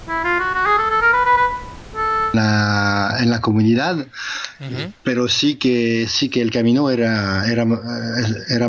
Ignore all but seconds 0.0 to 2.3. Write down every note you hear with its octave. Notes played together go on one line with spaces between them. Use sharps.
E4
F4
F#4
F#4
G#4
A4
A4
A#4
B4
B4
B4
A4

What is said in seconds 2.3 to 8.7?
la, en la comunidad, pero sí que, sí que el camino era, era, era